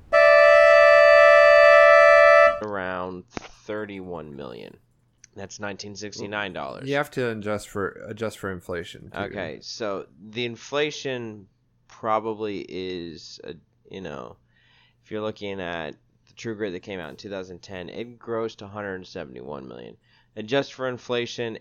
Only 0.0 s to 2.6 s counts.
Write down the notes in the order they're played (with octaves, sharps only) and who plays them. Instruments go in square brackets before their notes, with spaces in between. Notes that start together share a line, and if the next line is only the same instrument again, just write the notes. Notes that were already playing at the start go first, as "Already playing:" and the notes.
[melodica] D5 E5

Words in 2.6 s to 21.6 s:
around 31 million. That's 1969 dollars. You have to adjust for adjust for inflation. too. Okay, so the inflation probably is, a, you know, if you're looking at the True Grit that came out in 2010, it grossed 171 million. Adjust for inflation,